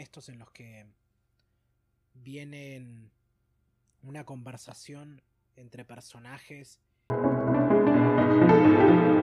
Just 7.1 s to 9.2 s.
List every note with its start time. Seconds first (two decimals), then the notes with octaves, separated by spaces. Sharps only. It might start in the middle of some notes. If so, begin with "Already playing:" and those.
Already playing: C2 B2 G#3 C4
7.23 C2 C#4
7.47 C2
7.54 D4
7.70 G#3
7.87 D4
7.94 B2
8.18 G#2 D#4
8.41 F3
8.49 A4
8.65 G#2
8.80 G4
8.88 F3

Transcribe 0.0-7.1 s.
estos en los que vienen una conversación entre personajes